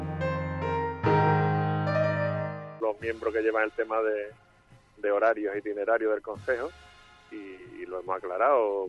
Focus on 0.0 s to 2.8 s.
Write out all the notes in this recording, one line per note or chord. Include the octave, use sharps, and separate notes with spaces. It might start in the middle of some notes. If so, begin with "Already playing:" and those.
Already playing: F2 D#3
C5
A#4
G#2 D#3 A#4
D5
D#5
D5